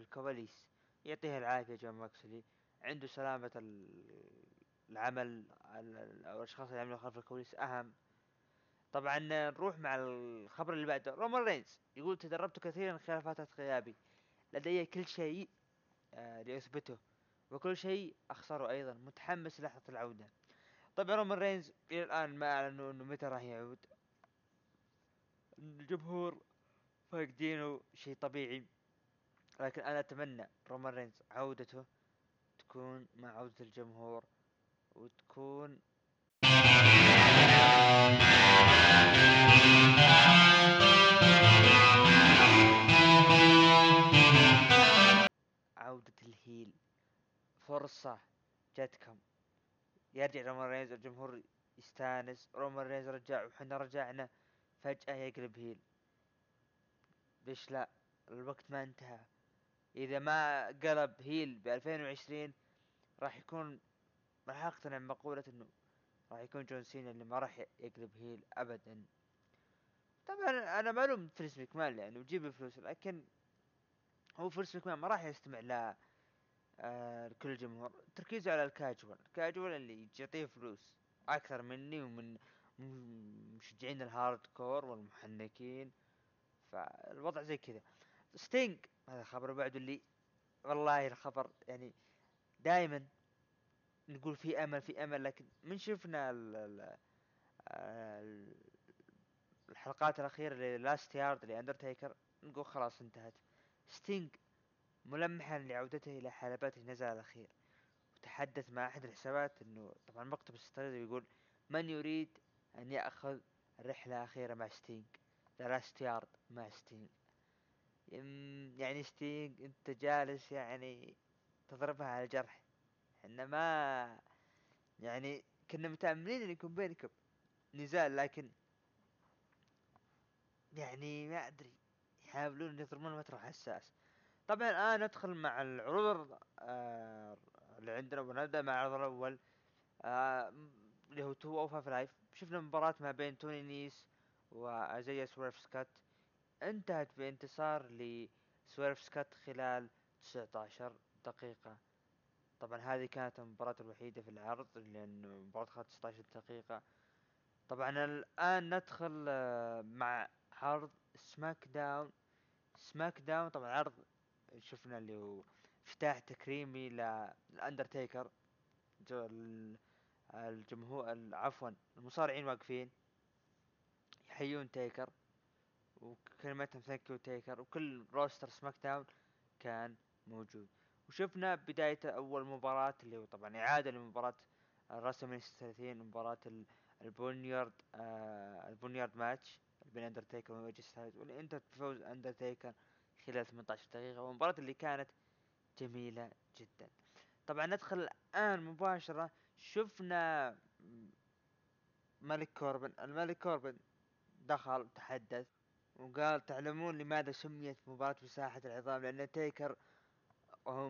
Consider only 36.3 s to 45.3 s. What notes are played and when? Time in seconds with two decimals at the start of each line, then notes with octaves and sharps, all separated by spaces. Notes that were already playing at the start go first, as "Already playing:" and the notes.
36.43 C3
36.64 B2
36.85 A2
36.98 F2
37.06 G2
37.17 B2
37.26 C3
37.37 D3
37.48 B2
38.20 F2
38.30 G2
38.67 E2
38.72 F2
39.14 C3
39.48 B2
39.55 C3
39.97 D3
40.07 E3
40.18 F3
40.28 F3
40.80 G3
41.22 F3
41.43 A2
41.63 B2
42.05 F2
42.25 D3
42.32 C3
42.39 B2
42.47 A2
42.89 E3
43.30 E3
44.13 D3
44.34 C3
44.70 B3
44.83 A3
44.96 G3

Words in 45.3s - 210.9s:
عودة ال heel. فرصة جتكم يرجع رومان رينز الجمهور يستانس. رومان رينز رجع وحنا رجعنا فجأة يقلب heel. ليش لا؟ الوقت ما انتهى. إذا ما قلب heel ب 2020 راح يكون راح أقتنع بمقولة إنه راح يكون جون سينا اللي ما راح يقلب heel ابدا. طبعا أنا معلوم فينس مكمان يعني يجيب الفلوس لكن هو فينس مكمان ما راح يستمع ل آه كل الجمهور تركيزه على ال casual. ال casual اللي يعطيه فلوس أكثر مني ومن مشجعين ال hardcore والمحنكين. فالوضع زي كذا. ستينج هذا خبر بعده اللي والله الخبر يعني دائما نقول في أمل في أمل لكن من شفنا ال ال الحلقات الأخيرة لل Last Ride لأندرتيكر نقول خلاص انتهت. ستينج ملمحا لعودته إلى حلبات النزال الأخير. وتحدث مع أحد الحسابات إنه طبعا مكتب استراتيجي يقول من يريد أن يأخذ الرحلة الأخيرة مع ستينج The Last Ride مع ستينج يعني ستينج أنت جالس يعني تضربها على الجرح إحنا ما يعني كنا متأملين إن يكون بينكم نزال لكن يعني ما أدري يحاولون يضربون وتر حساس طبعا الان ندخل مع العروض آه اللي عندنا ونبدا مع العرض الأول. آه اللي هو 205 Live. شفنا مباراة ما بين توني نيس وأزيا سويرف سكوت انتهت بانتصار لسويرف سكوت خلال 19 دقيقة. طبعا هذه كانت المباراة الوحيدة في العرض لأن المباراة أخذت 16 دقيقة. طبعا الآن ندخل آه، مع عرض سماكداون سماكداون طبعا عرض شفنا اللي هو افتتاح تكريمي للأندرتيكر الجمهور عفوا المصارعين واقفين يحيون تيكر وكلمتهم thank you تيكر وكل roster سماك داون كان موجود. وشفنا بداية أول مباراة اللي هو طبعا إعادة لمباراة راسل 30 مباراة ال Boneyard آه ال Boneyard match بين أندرتيكر و AJ واللي انتهت بفوز أندرتيكر خلال 18 دقيقة والمباراة اللي كانت جميلة جدا. طبعا ندخل الآن مباشرة شفنا ملك كوربن. الملك كوربن دخل تحدث وقال تعلمون لماذا سميت مباراة بساحة العظام لأن تيكر وهو